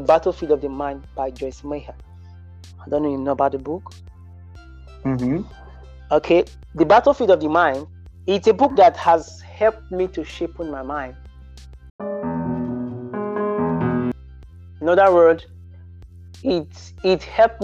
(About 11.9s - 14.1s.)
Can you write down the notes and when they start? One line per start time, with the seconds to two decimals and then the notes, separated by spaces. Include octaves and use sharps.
12.00 G#3 D5
12.23 E2
12.45 B2
12.68 B2
12.90 B2
13.13 G#3
13.36 G#3
13.58 E2
13.81 B2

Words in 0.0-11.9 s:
Battlefield of the Mind by Joyce Meyer. I don't know you know about the book. Mm-hmm. Okay, The Battlefield of the Mind. It's a book that has helped me to shape my mind.